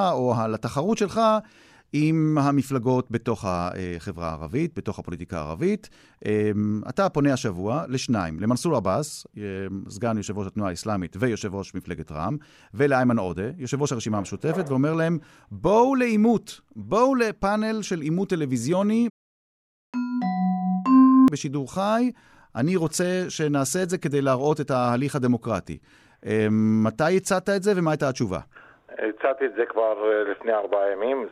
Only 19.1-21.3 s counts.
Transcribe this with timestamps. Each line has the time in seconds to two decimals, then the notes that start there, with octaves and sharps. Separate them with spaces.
19.94 B3
20.22 F#3
20.86 C4